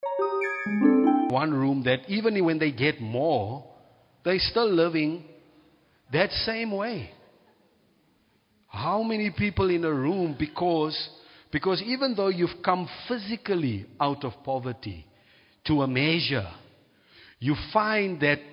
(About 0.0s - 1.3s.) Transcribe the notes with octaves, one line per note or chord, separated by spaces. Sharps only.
C#5 A#5
G4 D#6
G#6 A6 C#7 D7
G#3
C4 D4 A4
E4 G5